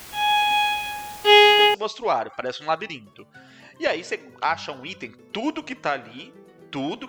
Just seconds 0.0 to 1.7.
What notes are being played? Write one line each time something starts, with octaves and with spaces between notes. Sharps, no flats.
G#5
G#4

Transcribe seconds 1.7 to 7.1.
mostruário, parece um labirinto. E aí você acha um item, tudo que tá ali, tudo